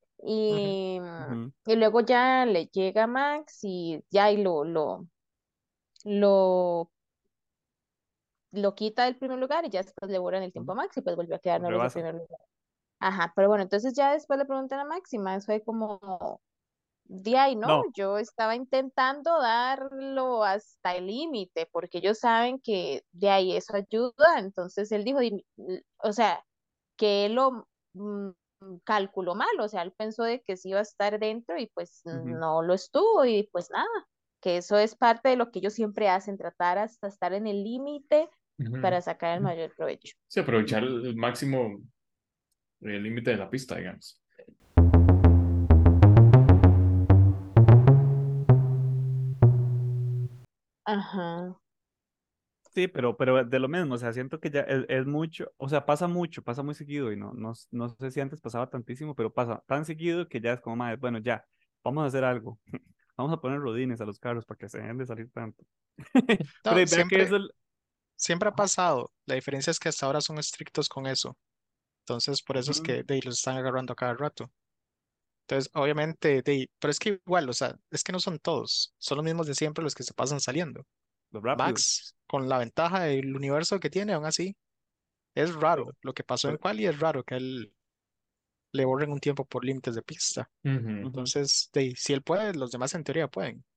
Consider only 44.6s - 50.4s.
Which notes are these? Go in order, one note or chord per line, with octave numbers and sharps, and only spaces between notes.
F2
F2
F#2
F2
E2
F2
G#2
A#2
C3
F#2
F#2
G2
A#2
A#2
B2
C#3
C3
B2